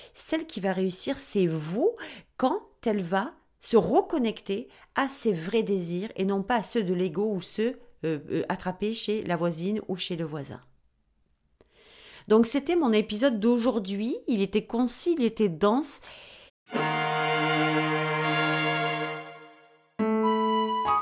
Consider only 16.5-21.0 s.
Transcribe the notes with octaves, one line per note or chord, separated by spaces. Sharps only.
D#3 A#4 F5 F#5 C6
C#5 F5
A3
B5
G#5 C#6 D#6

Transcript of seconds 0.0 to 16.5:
Celle qui va réussir, c'est vous quand elle va se reconnecter à ses vrais désirs et non pas à ceux de l'ego ou ceux euh, euh, attrapés chez la voisine ou chez le voisin. Donc c'était mon épisode d'aujourd'hui. Il était concis, il était dense.